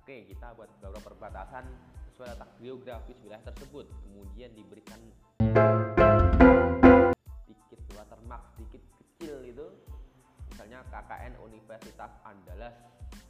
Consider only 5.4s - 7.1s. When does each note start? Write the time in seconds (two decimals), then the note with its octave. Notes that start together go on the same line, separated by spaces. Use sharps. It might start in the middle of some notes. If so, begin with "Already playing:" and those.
Already playing: A2
5.55 F4 G#4 C5 E5
5.98 G#2 F4 G#4 C5 E5
6.19 F2
6.33 F2
6.40 E2 C4 F4 B4 F5
6.83 F2 C4 F4 B4 F5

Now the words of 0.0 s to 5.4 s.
Oke kita buat Gapuro perbatasan sesuai letak geografis wilayah tersebut. Kemudian diberikan